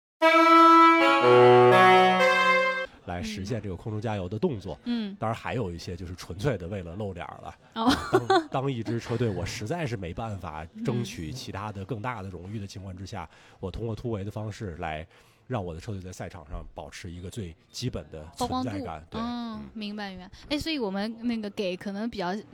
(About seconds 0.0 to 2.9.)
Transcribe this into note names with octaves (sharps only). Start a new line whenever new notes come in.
E4
C#4
B2
F#3
C5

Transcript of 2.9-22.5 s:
来实现这个空中加油的动作。嗯当然还有一些就是纯粹的为了露脸儿了。哦当当一支车队我实在是没办法争取其他的更大的荣誉的情况之下，我通过突围的方式来让我的车队在赛场上保持一个最基本的存在感。。对，嗯，明白明白。哎，所以我们那个给可能比较